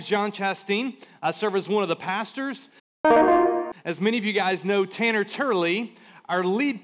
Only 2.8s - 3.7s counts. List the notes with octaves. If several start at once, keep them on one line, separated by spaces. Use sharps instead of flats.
D#4
A#3
D#4
F#4
F4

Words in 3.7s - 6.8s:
As many of you guys know, Tanner Turley, our lead